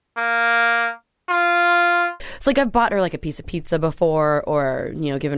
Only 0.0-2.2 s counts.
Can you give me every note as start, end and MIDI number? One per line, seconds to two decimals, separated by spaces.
0.17 0.90 58
1.29 2.09 65